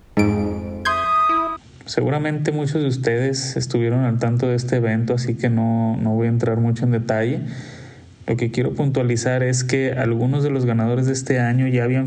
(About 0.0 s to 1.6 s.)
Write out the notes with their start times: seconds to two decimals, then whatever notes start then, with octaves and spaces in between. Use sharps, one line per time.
0.17 F2 G#2 D7
0.85 E5 C6 D#6 G6 G#6
1.29 E4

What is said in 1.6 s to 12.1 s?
Seguramente muchos de ustedes estuvieron al tanto de este evento, así que no, no voy a entrar mucho en detalle lo que quiero puntualizar es que algunos de los ganadores de este año ya habían